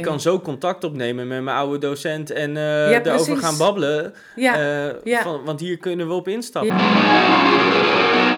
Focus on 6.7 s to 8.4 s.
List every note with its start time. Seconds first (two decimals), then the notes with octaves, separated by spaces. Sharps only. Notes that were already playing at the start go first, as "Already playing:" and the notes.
Already playing: A#2 F#3
6.79 G#3 B3
6.96 B3 D#4
7.05 G#4
7.12 D#4 F#4
7.29 C#4 F4
7.45 F4 G#4
7.59 F#4 A#4
7.71 G#4 B4
7.83 G#4 B4
7.96 F#4 A#4
8.13 B3 D#4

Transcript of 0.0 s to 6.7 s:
ik kan zo contact opnemen met mijn oude docent en eh Ja, daarover gaan babbelen. ja, eh, ja. van, want hier kunnen we op instappen.